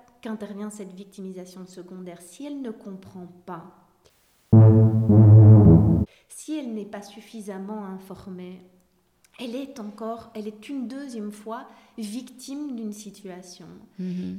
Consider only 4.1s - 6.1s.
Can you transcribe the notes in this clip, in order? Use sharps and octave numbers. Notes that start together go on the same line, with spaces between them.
A2
G#2
A2
G#2
A2
G#2
A2
G#2
E2